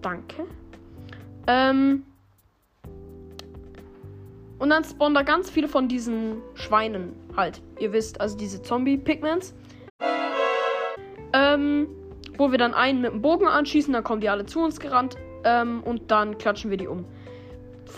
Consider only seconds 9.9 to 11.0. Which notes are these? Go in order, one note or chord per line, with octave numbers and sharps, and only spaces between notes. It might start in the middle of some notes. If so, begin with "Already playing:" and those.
C#4 D#4 B4 C#5 E5 F5
A#4 C5 C#5 E5 F#5